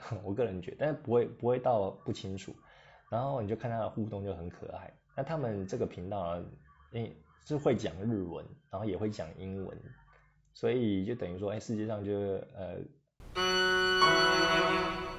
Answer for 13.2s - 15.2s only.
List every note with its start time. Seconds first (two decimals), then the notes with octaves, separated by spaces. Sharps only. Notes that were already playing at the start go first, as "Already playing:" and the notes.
13.37 F#3 F#6
14.02 E3 B4 E5 C#6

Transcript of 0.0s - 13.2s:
我个人觉得，但是不会不会到不清楚。然后你就看他的互动就很可爱，那他们这个频道啊，因是会讲日文，然后也会讲英文，所以就等于说，哎，世界上就是呃